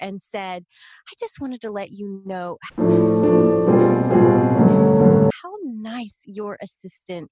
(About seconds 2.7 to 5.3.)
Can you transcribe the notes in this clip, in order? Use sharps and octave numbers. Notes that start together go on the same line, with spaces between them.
A2 F3 A3 D4
A2 F3 A3 D4
B2 G3 C4 F4 G#4
B2 G3 C4 F4 G#4
G2 D3 F#3 A3 C#4
G2 D3 F#3 A3 C#4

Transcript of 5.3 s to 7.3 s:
how nice your assistant